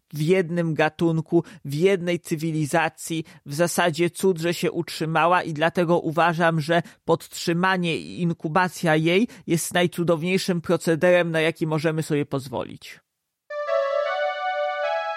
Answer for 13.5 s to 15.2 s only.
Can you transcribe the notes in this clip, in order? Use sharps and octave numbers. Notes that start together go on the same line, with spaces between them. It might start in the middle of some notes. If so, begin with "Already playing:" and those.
Already playing: D5
C#5 E5
D5 F#5
E5 G#5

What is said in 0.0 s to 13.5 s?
w jednym gatunku, w jednej cywilizacji, w zasadzie cud, że się utrzymała i dlatego uważam, że podtrzymanie i inkubacja jej jest najcudowniejszym procederem, na jaki możemy sobie pozwolić.